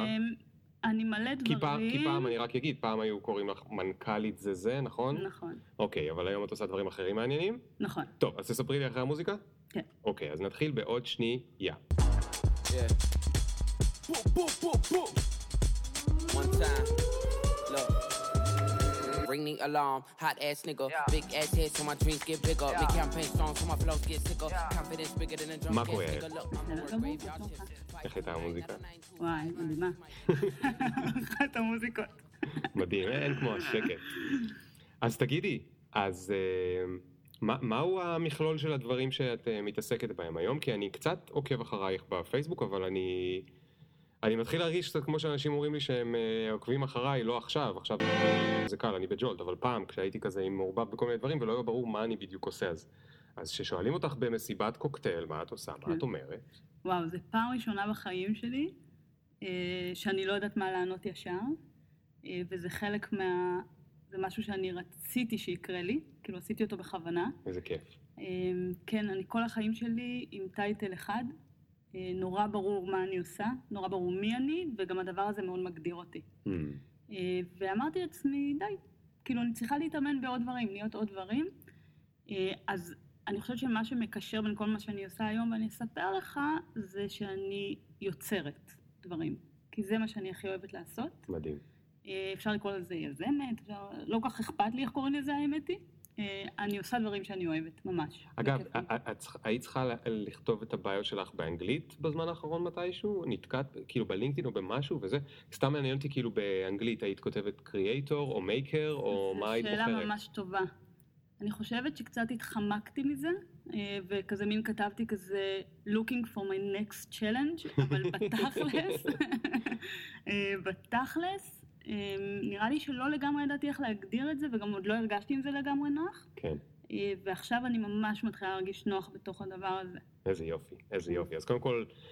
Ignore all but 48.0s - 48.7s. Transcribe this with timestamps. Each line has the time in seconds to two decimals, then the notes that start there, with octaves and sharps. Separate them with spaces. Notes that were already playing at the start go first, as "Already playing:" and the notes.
Already playing: G#2 E3 F#3 A3 C4 F#4
48.23 E3